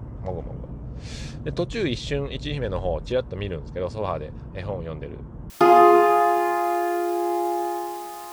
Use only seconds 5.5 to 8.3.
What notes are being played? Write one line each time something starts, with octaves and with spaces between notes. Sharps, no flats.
F4 G#4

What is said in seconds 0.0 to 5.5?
もぐもぐで途中一瞬一姫の方をちらっと見るんですけどソファーで絵本を読んでる。